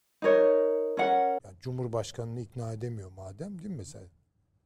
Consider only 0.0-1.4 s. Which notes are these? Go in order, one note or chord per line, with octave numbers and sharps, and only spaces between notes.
D#4 A#4 C#5
C#4 A#4 F#5